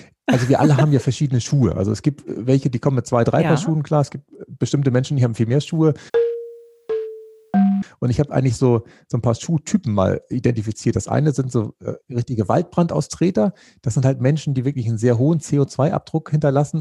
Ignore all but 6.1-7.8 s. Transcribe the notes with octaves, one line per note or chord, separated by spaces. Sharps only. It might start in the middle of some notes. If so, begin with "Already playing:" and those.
A#4
A4
G3